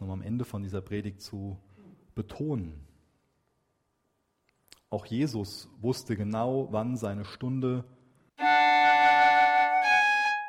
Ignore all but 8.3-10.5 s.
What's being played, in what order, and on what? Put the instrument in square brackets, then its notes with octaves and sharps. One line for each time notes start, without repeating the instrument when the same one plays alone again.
[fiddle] D4 [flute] F#5
[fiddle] G#5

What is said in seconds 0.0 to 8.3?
nochmal am Ende von dieser Predigt zu betonen. Auch Jesus wusste genau, wann seine Stunde